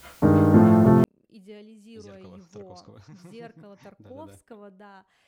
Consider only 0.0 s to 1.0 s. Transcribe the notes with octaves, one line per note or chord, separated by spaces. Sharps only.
G2 D#3 G#3
A2 F3 A3
C3 F3 A3